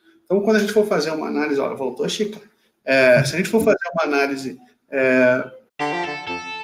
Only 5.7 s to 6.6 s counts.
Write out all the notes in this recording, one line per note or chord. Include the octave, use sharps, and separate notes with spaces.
D3 G4
F3
D3 A4
F2 A4